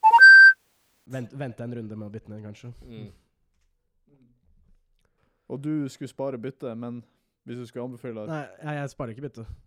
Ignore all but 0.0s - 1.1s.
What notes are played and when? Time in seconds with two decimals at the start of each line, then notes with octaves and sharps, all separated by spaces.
0.04 A5
0.12 A#5
0.20 G6